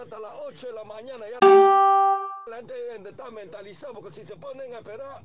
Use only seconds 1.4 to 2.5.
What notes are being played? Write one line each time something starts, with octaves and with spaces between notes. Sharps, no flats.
G4